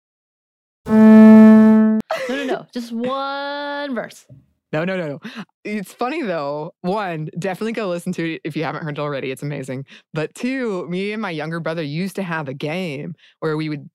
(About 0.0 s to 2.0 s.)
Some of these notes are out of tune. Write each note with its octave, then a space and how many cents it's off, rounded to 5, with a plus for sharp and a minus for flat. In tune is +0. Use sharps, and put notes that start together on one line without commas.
A3 -15